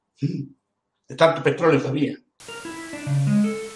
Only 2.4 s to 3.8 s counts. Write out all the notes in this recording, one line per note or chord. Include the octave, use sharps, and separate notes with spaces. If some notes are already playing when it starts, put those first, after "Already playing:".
A#4
E4
D4
C#3
G#3
A4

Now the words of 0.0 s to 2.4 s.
De tanto petróleo que había.